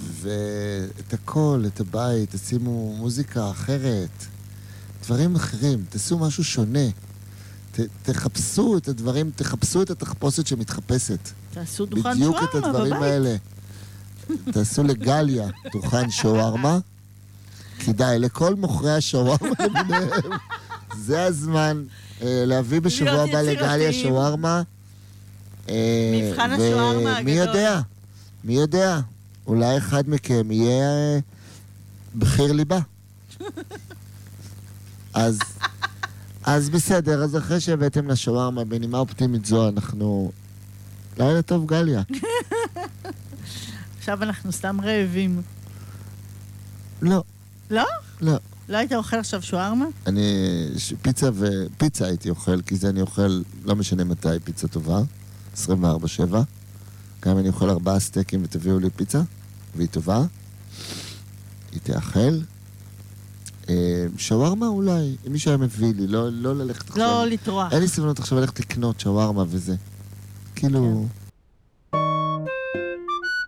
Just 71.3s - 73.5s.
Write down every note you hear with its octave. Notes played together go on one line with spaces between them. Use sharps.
D#3 D5 C#6
C5
F4
D6
F#6